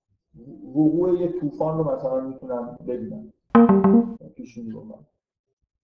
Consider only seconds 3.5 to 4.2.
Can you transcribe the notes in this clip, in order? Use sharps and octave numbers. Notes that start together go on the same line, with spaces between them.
A#3
G3
G3
A#3